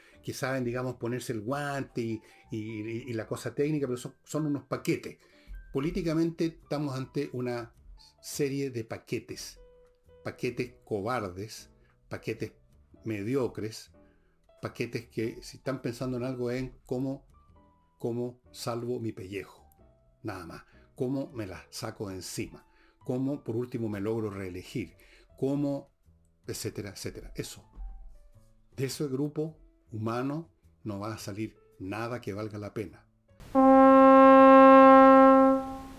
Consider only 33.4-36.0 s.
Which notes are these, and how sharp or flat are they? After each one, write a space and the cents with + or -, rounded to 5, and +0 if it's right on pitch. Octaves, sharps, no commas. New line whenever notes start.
C4 +35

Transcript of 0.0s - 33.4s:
que saben, digamos, ponerse el guante y, la cosa técnica, pero son, son unos paquetes. Políticamente estamos ante una serie de paquetes paquetes cobardes, paquetes mediocres, paquetes que si están pensando en algo en cómo, cómo salvo mi pellejo, nada más, cómo me la saco de encima, cómo por último me logro reelegir, cómo, etcétera, etcétera. Eso. De ese grupo humano no va a salir nada que valga la pena.